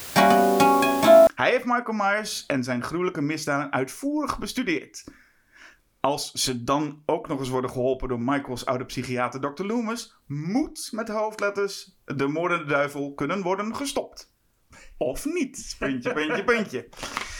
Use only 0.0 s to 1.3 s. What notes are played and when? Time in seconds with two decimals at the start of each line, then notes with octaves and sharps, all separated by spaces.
0.16 G3 A#3 C#4 F#4
0.30 B3
0.60 C#4
0.82 G#5
1.03 A3 E4 F4